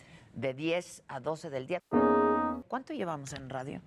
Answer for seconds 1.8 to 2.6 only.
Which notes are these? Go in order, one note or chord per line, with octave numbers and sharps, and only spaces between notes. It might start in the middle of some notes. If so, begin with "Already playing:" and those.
E2 A#3 C#4 D#4 G#4